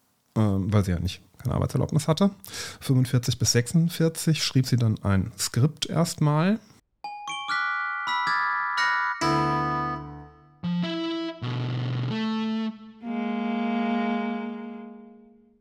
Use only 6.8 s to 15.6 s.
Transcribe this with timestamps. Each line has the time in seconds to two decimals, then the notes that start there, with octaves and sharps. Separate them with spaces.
7.04 G#5
7.28 C#6 D7 G7
7.48 D6 F6 F#6 B6
8.07 B5 E6 B6
8.27 D6 D#6 F6 G#6 A6
8.77 B5 D6 F6 F#6 A#6 C#7
9.22 D2 B3 E4
10.64 F3
10.83 E4 E5
11.42 B2 D3
12.11 A3
13.04 G#3 A#3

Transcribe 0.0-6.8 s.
weil sie ja nicht keine Arbeitserlaubnis hatte, 45 bis 46 schrieb sie dann ein Skript erstmal,